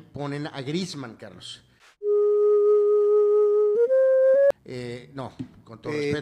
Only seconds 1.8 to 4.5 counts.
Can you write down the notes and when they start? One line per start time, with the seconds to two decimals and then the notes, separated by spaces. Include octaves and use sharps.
2.03 G#4
3.76 A#4
3.88 C5
4.35 C#5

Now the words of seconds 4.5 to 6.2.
Eh, no, con todo Eh, respeto.